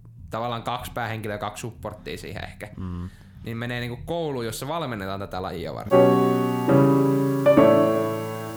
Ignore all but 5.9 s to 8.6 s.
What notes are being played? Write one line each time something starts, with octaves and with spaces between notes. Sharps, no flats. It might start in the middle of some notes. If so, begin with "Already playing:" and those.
Already playing: B2 F#3 C#4 G4 C#5
C#3 E3 G3 C#4
D5
A2 E3 A3 E4 C#5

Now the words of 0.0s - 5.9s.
tavallaan kaksi päähenkilöä ja kaksi supporttia siihen ehkä. Mm. Niin menee niinku kouluun, jossa valmennetaan tätä lajia varten.